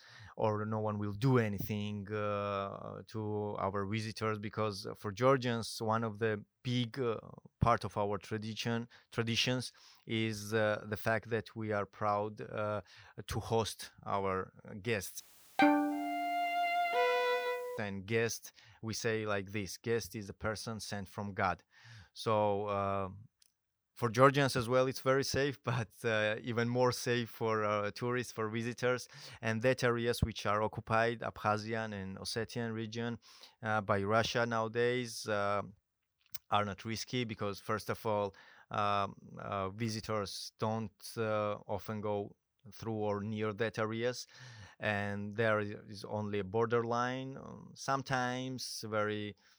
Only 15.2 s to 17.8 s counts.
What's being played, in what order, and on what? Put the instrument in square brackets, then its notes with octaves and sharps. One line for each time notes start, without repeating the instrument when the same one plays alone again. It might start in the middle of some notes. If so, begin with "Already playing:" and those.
[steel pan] D4 G5
[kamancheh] F5
[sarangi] B4